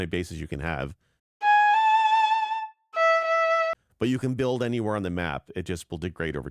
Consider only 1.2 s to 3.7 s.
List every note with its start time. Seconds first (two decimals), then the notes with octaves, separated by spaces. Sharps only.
1.43 G#5
1.73 A5
2.95 E5
3.25 E5